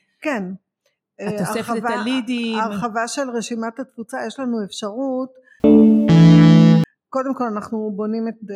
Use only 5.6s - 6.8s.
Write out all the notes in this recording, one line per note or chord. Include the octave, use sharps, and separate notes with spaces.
A3 D4
E3